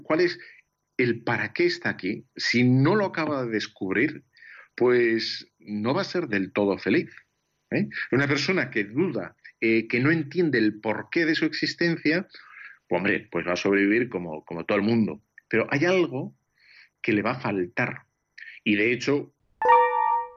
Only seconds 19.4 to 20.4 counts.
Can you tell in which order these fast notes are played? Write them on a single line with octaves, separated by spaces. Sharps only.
A5 B4 A#5 D6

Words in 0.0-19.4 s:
cuál es el para qué está aquí, si no lo acaba de descubrir, pues no va a ser del todo feliz. ¿eh? Una persona que duda, eh, que no entiende el porqué de su existencia, pues, hombre, pues va a sobrevivir como, como todo el mundo. Pero hay algo que le va a faltar. Y de hecho,